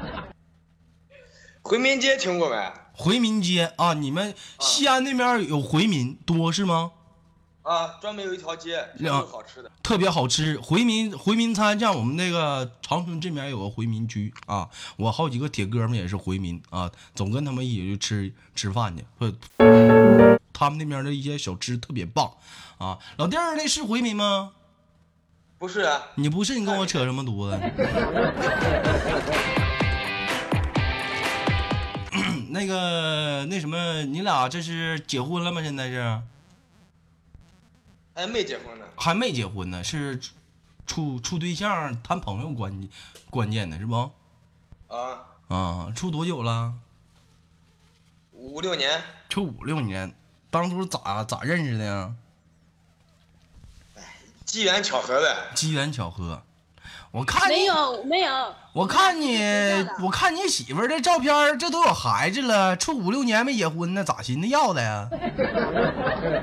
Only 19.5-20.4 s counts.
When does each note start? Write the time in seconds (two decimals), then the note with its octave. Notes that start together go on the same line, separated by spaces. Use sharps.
19.60 A#2 A4 C#5
19.89 A4 C#5
20.04 G3 A#3
20.19 A#4 D5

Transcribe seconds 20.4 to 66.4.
他们那边的一些小吃特别棒啊。老弟儿，那是回民吗？不是啊，你不是，你跟我扯什么犊子？那个那什么，你俩这是结婚了吗？现在是？哎，没结婚呢。还没结婚呢，是处处对象谈朋友关关键的是不？啊，啊，处多久了？五六年。处五六年，当初咋咋认识的呀？机缘巧合呗。机缘巧合，我看没你，有没有，我看你我看你媳妇儿的照片，这都有孩子了，处五六年没结婚呢，咋寻思要的呀？